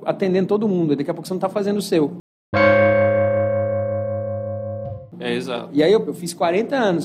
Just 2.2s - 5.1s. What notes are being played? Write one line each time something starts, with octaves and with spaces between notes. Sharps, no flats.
G#2 C5 C#5 F5 C#7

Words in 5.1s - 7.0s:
É, exato. E aí eu, eu fiz 40 anos.